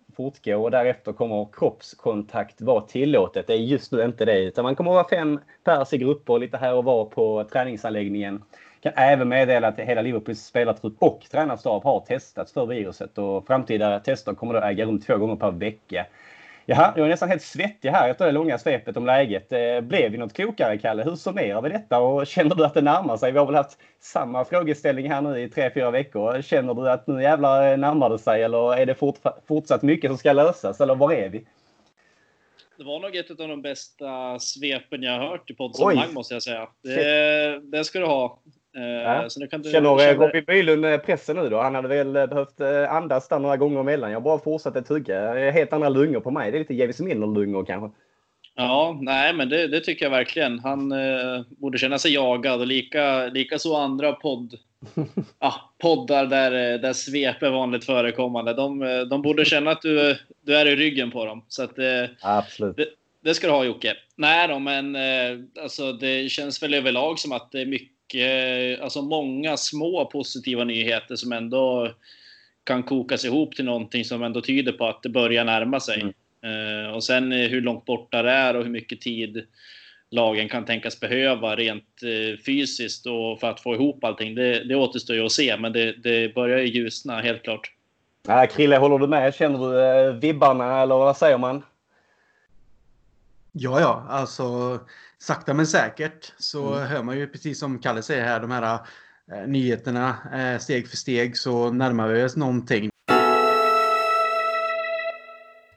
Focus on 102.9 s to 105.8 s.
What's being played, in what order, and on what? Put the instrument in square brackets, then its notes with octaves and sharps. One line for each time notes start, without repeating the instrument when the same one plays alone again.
[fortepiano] B3 F#4 [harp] G#4 A4 F5 [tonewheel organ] E5 [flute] E6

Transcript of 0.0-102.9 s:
fortgå och därefter kommer kroppskontakt vara tillåtet. Det är just nu inte det utan man kommer att vara fem pers i grupper lite här och var på träningsanläggningen. Kan även meddela att hela Liverpools spelartrupp och tränarstab har testats för viruset och framtida tester kommer att äga rum två gånger per vecka. Jaha, jag är nästan helt svettig här efter det långa svepet om läget. Blev vi något klokare, Kalle? Hur summerar vi detta och känner du att det närmar sig? Vi har väl haft samma frågeställning här nu i tre, fyra veckor. Känner du att nu jävlar närmar det sig eller är det fortsatt mycket som ska lösas eller var är vi? Det var nog ett av de bästa svepen jag har hört i poddsammanhang måste jag säga. Det, det ska du ha. Eh, ja. Du, Känner. Robin Bylund eh, pressen nu då? Han hade väl eh, behövt andas där några gånger emellan. Jag bara fortsatte tugga. Helt andra lungor på mig. Det är lite Javis Milner-lungor kanske. Ja, nej, men det, det, tycker jag verkligen. Han eh, borde känna sig jagad och lika, lika så andra podd, ah, poddar där, där svep är vanligt förekommande. De, de borde känna att du, du är i ryggen på dem. Så att, eh, Absolut. Det, det, ska du ha Jocke. Nej då, men eh, alltså, det känns väl överlag som att det är mycket mycket, alltså många små positiva nyheter som ändå kan kokas ihop till någonting som ändå tyder på att det börjar närma sig. Mm. Uh, och sen hur långt borta det är och hur mycket tid lagen kan tänkas behöva rent uh, fysiskt och för att få ihop allting. Det, det återstår ju att se, men det, det börjar ju ljusna helt klart. Ja, Krille, håller du med? Känner du uh, vibbarna eller vad säger man? Ja, ja, alltså sakta men säkert så mm. hör man ju precis som Kalle säger här de här eh, nyheterna eh, steg för steg så närmar vi oss någonting.